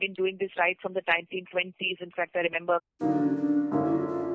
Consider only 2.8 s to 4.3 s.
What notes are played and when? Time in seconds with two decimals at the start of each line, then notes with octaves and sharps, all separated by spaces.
3.00 D3 F#3 A#3 D#4
3.12 D4
3.25 C#4
3.37 D4
3.72 F#2 D3 F#3 A#3 C#4 D#4
3.84 E4
3.96 F4
4.08 F4